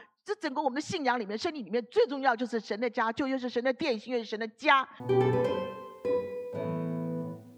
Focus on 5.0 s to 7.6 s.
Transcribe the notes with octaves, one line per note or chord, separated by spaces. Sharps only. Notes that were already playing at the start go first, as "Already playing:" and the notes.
Already playing: B2 B3
G4
A4
B4
C5
B4
A2 E3 B3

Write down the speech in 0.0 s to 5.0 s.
这整个我们的信仰里面、生命里面，最重要就是神的家，就又是神的殿，又是神的家。